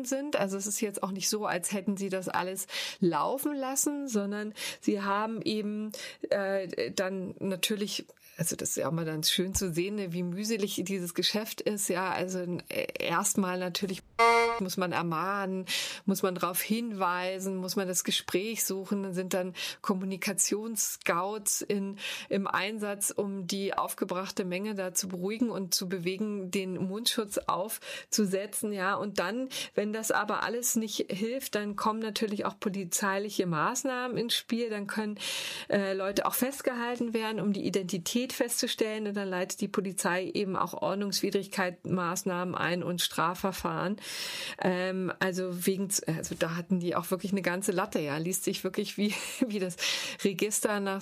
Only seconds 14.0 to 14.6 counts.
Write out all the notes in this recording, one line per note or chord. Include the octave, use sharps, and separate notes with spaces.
A#3